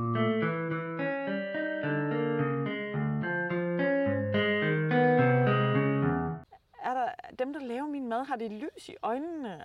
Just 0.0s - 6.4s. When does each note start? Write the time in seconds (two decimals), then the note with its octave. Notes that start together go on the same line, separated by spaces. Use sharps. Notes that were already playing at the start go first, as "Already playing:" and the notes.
Already playing: A#2
0.15 A3
0.42 E3
0.71 E3
0.99 C#4
1.27 G3
1.55 D#4
1.83 D3
2.11 A#3
2.39 C#3
2.66 G#3
2.94 D2
3.23 F3
3.50 F3
3.79 C#4
4.06 G#2
4.34 G#3
4.62 D#3
4.91 B3
5.19 C3
5.47 G#3
5.75 C#3
6.02 E2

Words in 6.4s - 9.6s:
er der, dem, der laver min mad, har de lys i øjnene?